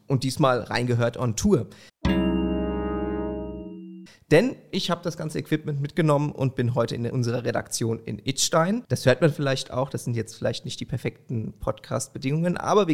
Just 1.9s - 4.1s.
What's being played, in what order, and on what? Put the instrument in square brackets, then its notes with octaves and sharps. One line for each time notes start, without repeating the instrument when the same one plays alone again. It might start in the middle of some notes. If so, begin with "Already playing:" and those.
[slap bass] C2 C3 [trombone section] G2 G#3 D#4 [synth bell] F#3 E4 F7